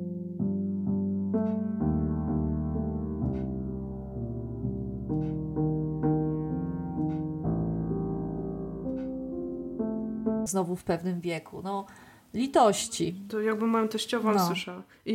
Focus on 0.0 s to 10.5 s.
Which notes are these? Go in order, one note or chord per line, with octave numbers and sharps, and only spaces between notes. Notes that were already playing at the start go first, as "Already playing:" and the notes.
Already playing: G2 F3
G2
G2
A3
D#2
D#2
A3
C2
G3
A#2
C2
D#3
D#3
D#3
F2
D#3
A1
G3
G3
C4
F4
A3
A3